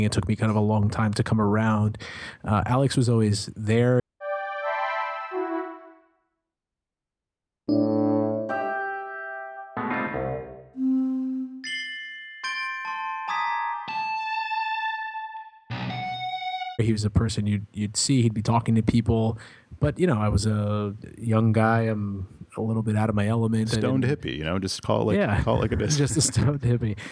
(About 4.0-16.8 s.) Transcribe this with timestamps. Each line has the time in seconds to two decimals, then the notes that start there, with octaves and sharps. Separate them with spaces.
4.20 D5 G5
4.61 E5 G5 A5 B5 C6
4.96 E6
5.31 E4 F#4
7.69 A2 D4
8.49 G4 E5
9.77 B2 G#3 A3 B3
9.90 G3 A3 C4 D#4 F4
10.14 C2
10.75 C4
11.64 A6 C7 F#7 G7
12.44 C6 G6 A6 D7 G7
12.85 A5 C6
13.28 G#5 A#5 D6 D#6 G#6 B6
13.89 A5
15.71 B1
15.90 F#5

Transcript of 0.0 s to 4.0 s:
It took me kind of a long time to come around. Uh, Alex was always there.